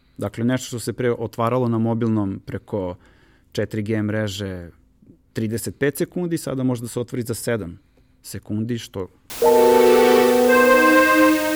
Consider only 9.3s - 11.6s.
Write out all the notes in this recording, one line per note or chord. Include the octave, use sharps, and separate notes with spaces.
B3 F#4 G4 A4 A#4 D#5 A5
D#4 C5